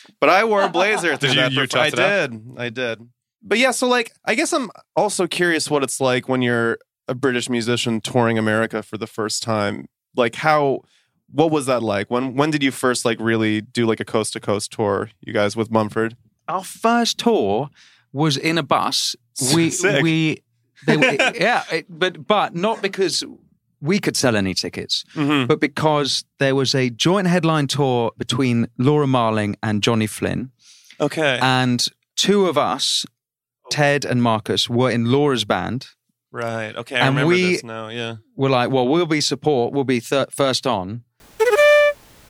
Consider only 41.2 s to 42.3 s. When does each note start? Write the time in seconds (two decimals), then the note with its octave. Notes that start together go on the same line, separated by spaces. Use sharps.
41.40 A4
41.45 B4
41.51 G#4
41.57 D5